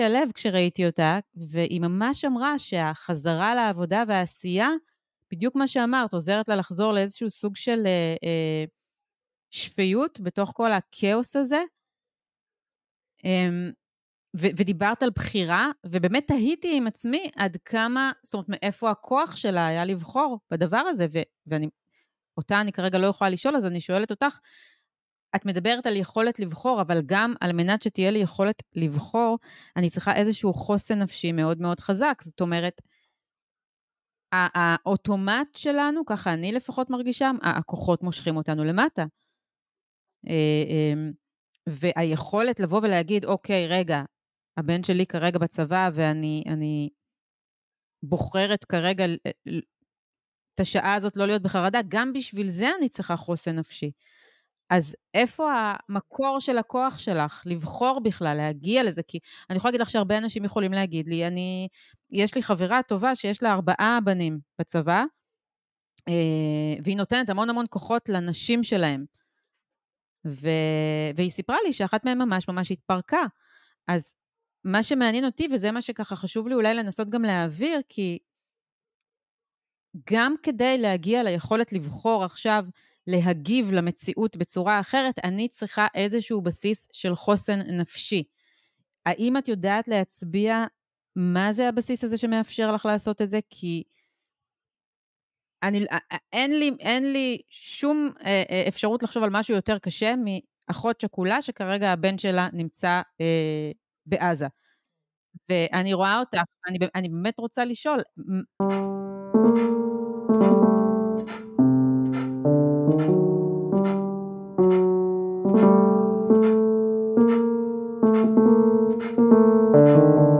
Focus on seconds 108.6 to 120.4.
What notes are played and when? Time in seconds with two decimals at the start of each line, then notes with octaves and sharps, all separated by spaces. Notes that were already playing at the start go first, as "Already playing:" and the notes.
Already playing: G3
109.34 A3
109.44 A#3
110.29 A3
110.41 G3
110.51 A3
110.62 A3
111.59 C3
112.45 D3
112.87 D#3
113.08 F#3
113.72 G3
114.58 F#3
115.45 G3
115.54 A3
115.63 G3
116.30 A3
117.17 A#3
118.03 A3
118.24 A3
118.37 A3
118.45 A#3
119.18 A#3
119.31 A3
119.74 D3
119.95 D#3
120.17 D3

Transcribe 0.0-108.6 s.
הלב כשראיתי אותה, והיא ממש אמרה שהחזרה לעבודה והעשייה, בדיוק מה שאמרת, עוזרת לה לחזור לאיזשהו סוג של אה, אה, שפיות בתוך כל הכאוס הזה. אה, ו- ודיברת על בחירה, ובאמת תהיתי עם עצמי עד כמה, זאת אומרת, מאיפה הכוח שלה היה לבחור בדבר הזה, ו- ואני, אותה אני כרגע לא יכולה לשאול, אז אני שואלת אותך, את מדברת על יכולת לבחור, אבל גם על מנת שתהיה לי יכולת לבחור, אני צריכה איזשהו חוסן נפשי מאוד מאוד חזק. זאת אומרת, האוטומט שלנו, ככה אני לפחות מרגישה, הכוחות מושכים אותנו למטה. אה, אמ, והיכולת לבוא ולהגיד, אוקיי, רגע, הבן שלי כרגע בצבא ואני בוחרת כרגע את השעה הזאת לא להיות בחרדה, גם בשביל זה אני צריכה חוסן נפשי. אז איפה המקור של הכוח שלך לבחור בכלל, להגיע לזה? כי אני יכולה להגיד לך שהרבה אנשים יכולים להגיד לי, אני, יש לי חברה טובה שיש לה ארבעה בנים בצבא, אה, והיא נותנת המון המון כוחות לנשים שלהם. ו... והיא סיפרה לי שאחת מהן ממש ממש התפרקה. אז מה שמעניין אותי, וזה מה שככה חשוב לי אולי לנסות גם להעביר, כי גם כדי להגיע ליכולת לבחור עכשיו להגיב למציאות בצורה אחרת, אני צריכה איזשהו בסיס של חוסן נפשי. האם את יודעת להצביע מה זה הבסיס הזה שמאפשר לך לעשות את זה? כי אני, אין, לי, אין לי שום אה, אה, אפשרות לחשוב על משהו יותר קשה מאחות שכולה שכרגע הבן שלה נמצא אה, בעזה. ואני רואה אותך, אני, אני באמת רוצה לשאול,